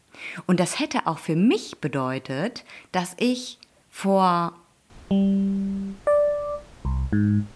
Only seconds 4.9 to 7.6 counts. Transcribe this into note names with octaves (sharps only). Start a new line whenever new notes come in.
G3
D5
C2
G#2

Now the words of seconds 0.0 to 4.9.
Und das hätte auch für mich bedeutet, dass ich vor